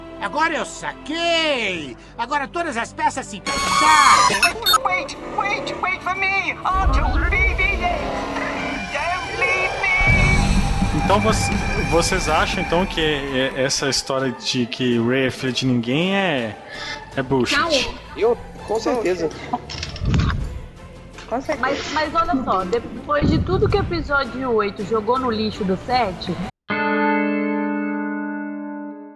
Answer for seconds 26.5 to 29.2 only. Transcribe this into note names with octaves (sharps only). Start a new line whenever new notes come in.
G#3 D4 A4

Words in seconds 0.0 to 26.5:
Agora eu saquei! Agora todas as peças se encaixaram! Wait, wait, wait for me! R2, BB-8! Don't leave me! Então você- vocês acham então que é- essa história de que Ray é filha de ninguém é é bullshit? Eu, com certeza. Mas, mas olha só, depois de tudo que o episódio 8 jogou no lixo do 7,